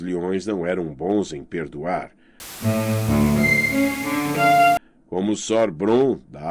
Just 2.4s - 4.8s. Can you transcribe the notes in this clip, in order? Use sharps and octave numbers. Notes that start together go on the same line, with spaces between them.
A2
D2
C7
C#4
D3
F5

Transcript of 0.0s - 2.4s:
leões não eram bons em perdoar,